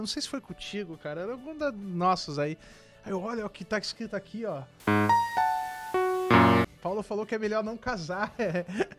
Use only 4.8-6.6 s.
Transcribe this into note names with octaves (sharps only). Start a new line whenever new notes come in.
G#2
A#5
F#5 A5
F#4
F#2 A#2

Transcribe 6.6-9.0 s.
Paulo falou que é melhor não casar, é,